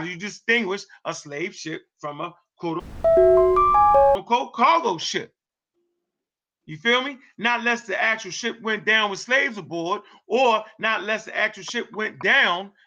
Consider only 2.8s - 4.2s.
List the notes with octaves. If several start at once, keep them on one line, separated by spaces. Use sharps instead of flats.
E5
F#4
C6
D6
G#5
C#5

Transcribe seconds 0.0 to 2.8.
do you distinguish a slave ship from a quote